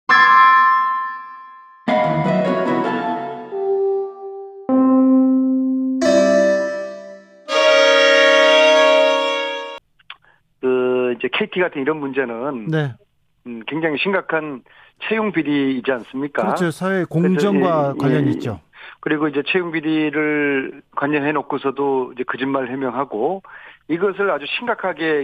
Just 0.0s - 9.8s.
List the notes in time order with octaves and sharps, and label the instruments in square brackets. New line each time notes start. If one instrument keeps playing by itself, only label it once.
[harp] C6 D6 E6 G#6 A6
[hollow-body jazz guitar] A#3 D#5 F5 F#5 B5
D#2 E3
F#3 B4 D#5 E5
B3 F#4 A#4 C#5
C#2 B3 E4 F#4 A#5
A4 F5 G#5 A5
[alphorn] G4
[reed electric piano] C4
[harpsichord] G3 E4
[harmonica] C#4 D#4 D#5 [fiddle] A#4 C#5